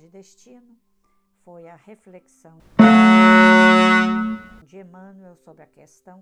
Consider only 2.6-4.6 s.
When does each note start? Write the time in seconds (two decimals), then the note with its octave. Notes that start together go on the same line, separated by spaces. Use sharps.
2.79 F#3 A3 F5